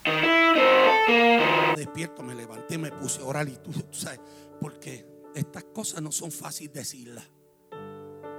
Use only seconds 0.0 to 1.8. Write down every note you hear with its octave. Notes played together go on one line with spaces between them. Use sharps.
D#3
E4
C4 D#4
A4
A#3
D#3 F3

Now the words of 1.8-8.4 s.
despierto, me levanté, me puse a orar y tú, tú sabes, porque estas cosas no son fáciles decirlas.